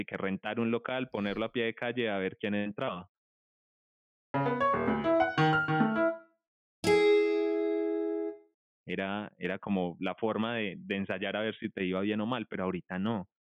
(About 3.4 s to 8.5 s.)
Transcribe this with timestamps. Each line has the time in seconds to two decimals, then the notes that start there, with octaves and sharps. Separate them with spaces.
4.34 C#3
4.46 B3
4.60 C#5
4.73 D#1
4.88 D2
5.04 E4
5.20 F#5
5.38 D#3
5.53 F6
5.68 D#3
5.80 A3
5.96 E4
6.84 E4 G#4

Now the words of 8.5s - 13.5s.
era, era como la forma de, de ensayar a ver si te iba bien o mal, pero ahorita no.